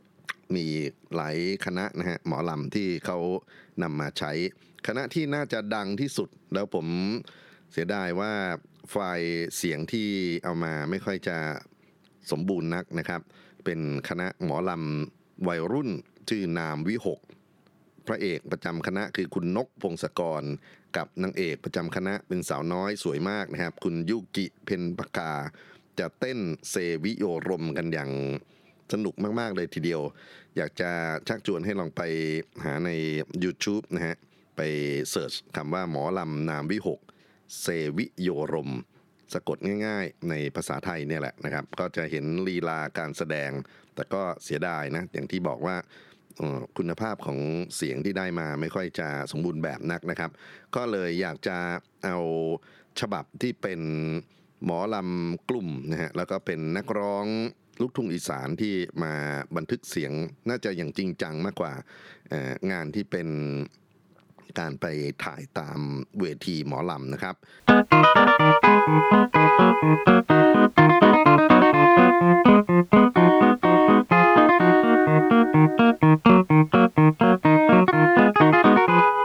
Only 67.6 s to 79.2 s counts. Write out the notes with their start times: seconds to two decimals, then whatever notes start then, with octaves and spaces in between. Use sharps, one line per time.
67.69 G#3 B3
67.92 D#3 F4
68.03 B4 D#5
68.15 G#3 B3 A#4 D5
68.27 A#4 D5
68.39 D#3 A#4 D5
68.63 G#3 B3 G#4 B4
68.87 D#3
69.11 G#3 B3
69.34 D#3 G#4 B4
69.59 F#3 A#3
69.82 D#3
70.07 F#3 A#3
70.30 D#3 D#4 F#4
70.54 G#3 B3
70.78 D#3 F4
70.89 F4
71.02 G#3 B3 D#4 F#4
71.13 D#4
71.26 D3 F4
71.38 D#4
71.50 F#3 B3 D#4 F#4
71.62 D#4 F#4
71.73 D3 F4
71.97 F#3 B3
72.21 F3
72.45 G#3 B3
72.69 F3
72.93 G#3 B3
73.16 F3 D#4 F#4
73.41 G#3 B3
73.63 F3 D#4 F#4
73.88 G#3 B3
74.11 F3 F4 G#4
74.36 A#3 D#4
74.49 F4
74.60 F3 D#4 F#4
74.83 A#3
75.07 D#3
75.31 A#3
75.54 D#3
75.79 A#3
76.03 D#3
76.26 F#3 A#3
76.50 D#3
76.74 F#3 A#3
76.98 D#3
77.21 F#3 A#3
77.45 D#3 D#4
77.69 F#3 A#3
77.88 F#4
77.93 D#3 F4
78.17 G#3 B3
78.36 G#4
78.40 D#3 D#4 F#4
78.53 F4 G#4
78.64 G#3 B3 D#4 F#4
78.76 F#4 A#4
78.88 F3 G#4 B4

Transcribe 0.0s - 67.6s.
มีหลายคณะนะฮะหมอลำที่เขานำมาใช้คณะที่น่าจะดังที่สุดแล้วผมเสียดายว่าไฟล์เสียงที่เอามาไม่ค่อยจะสมบูรณ์นักนะครับเป็นคณะหมอลำวัยรุ่นชื่อนามวิหกพระเอกประจำคณะคือคุณนกพงศกรกับนางเอกประจำคณะเป็นสาวน้อยสวยมากนะครับ คุณยุกิเพนปากาจะเต้นเซวิโยรมกันอย่างสนุกมาก ๆ เลยทีเดียวอยากจะชักชวนให้ลองไปหาใน YouTube นะฮะ ไปเสิร์ชคำว่าหมอลำนามวิหกเซวิโยรมสะกดง่ายๆ ในภาษาไทยเนี่ยแหละนะครับ ก็จะเห็นลีลาการแสดงแต่ก็เสียดายนะ อย่างที่บอกว่าคุณภาพของเสียงที่ได้มาไม่ค่อยจะสมบูรณ์แบบนักนะครับก็เลยอยากจะเอาฉบับที่เป็นหมอลำกลุ่มนะฮะแล้วก็เป็นนักร้องลูกทุ่งอีสานที่มาบันทึกเสียงน่าจะอย่างจริงจังมากกว่างานที่เป็นการไปถ่ายตามเวทีหมอลำนะครับ